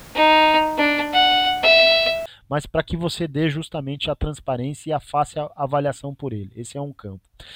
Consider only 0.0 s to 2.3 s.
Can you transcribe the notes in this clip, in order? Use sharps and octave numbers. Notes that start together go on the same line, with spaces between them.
D#4
D4
F#5
E5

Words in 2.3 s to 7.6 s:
mas para que você dê justamente a transparência e a fácil avaliação por ele. Esse é um campo.